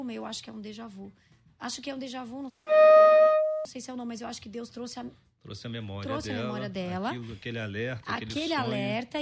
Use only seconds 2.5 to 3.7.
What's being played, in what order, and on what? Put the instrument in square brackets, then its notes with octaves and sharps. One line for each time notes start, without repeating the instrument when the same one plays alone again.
[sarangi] D#5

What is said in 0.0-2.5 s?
mas eu acho que é um déjà vu. Acho que é um déjà vu, não